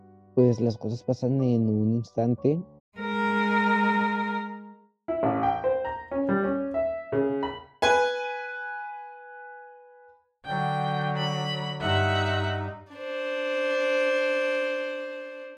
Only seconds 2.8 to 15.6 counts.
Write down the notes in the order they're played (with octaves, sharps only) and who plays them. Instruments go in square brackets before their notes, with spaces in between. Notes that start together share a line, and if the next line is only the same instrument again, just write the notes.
[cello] G#3 A#4
[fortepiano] E4
A1
G5
C5
A#5
C#4
G3
C#4
E5
C#3
B5
[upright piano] B4 G#5
[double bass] D3 F#3 [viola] G5
[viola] B5
[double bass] G2 D#4 [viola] E5 F#5
[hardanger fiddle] D4 C5